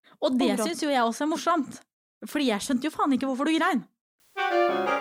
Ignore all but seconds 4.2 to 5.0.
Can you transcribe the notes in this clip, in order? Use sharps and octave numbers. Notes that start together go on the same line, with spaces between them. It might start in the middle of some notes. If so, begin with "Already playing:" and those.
F#4 G4
F4 D5
C#3 F3 G#3 C#4 D4 F#4
C#4 G4 G#4 A#4 C5 D5